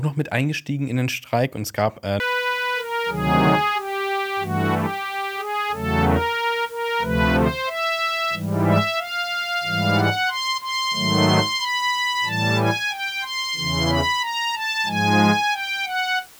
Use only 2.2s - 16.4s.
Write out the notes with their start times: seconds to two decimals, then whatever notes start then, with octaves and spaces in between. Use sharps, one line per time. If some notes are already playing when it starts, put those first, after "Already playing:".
Already playing: B4
2.76 A#4
3.08 D2 C3 D#3 F#3 G#4
3.75 G4
4.39 G2 E3 A3 F#4
4.72 G4
5.38 G#4
5.70 E2 C#3 F#3 A3 A4
6.04 A#4
6.69 A#4
7.01 D2 C3 F3 A3 B4
7.34 C5
7.66 E5
8.33 G#2 E3 G3
8.65 E5
8.97 F5
9.63 G#2 E3 G3
9.95 F#5
10.29 C6
10.61 C6
10.93 G#2 D#3 F#3 A3
11.60 B5
12.24 A2 E3 G3 A5
12.58 G#5
12.90 G5
13.22 C6
13.55 E2 C#3 E3
13.88 B5
14.20 A#5
14.54 A5
14.86 G#2 F3 G#3 G#5
15.51 G5
15.84 F#5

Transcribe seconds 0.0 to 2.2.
noch mit eingestiegen in den Streik und es gab äh,